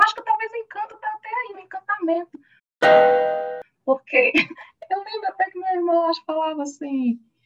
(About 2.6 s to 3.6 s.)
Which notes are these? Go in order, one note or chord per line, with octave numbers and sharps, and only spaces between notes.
B4 D#5 F5 G5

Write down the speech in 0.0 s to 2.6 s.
Acho que talvez o encanto está até aí, o encantamento,